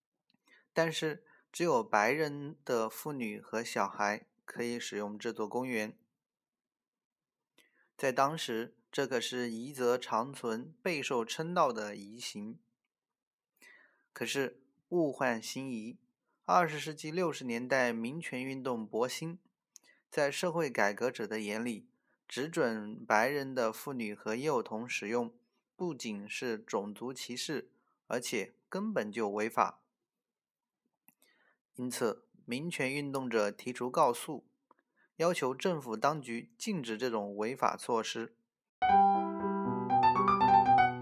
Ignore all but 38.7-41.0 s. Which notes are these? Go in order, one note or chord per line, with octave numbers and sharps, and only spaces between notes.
F#5
G3 G5
E4
G3
B2
B2 G5
A5
G3 C#6
D6
B2 A5
G5
A5
B2 G5
F#5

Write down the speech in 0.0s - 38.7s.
但是。只有白人的妇女和小孩可以使用这座公园。在当时，这可是遗泽长存、备受称道的遗行。可是物换星移，二十世纪六十年代民权运动勃兴，在社会改革者的眼里，只准白人的妇女和幼童使用，不仅是种族歧视，而且根本就违法。因此，民权运动者提出告诉，要求政府当局禁止这种违法措施，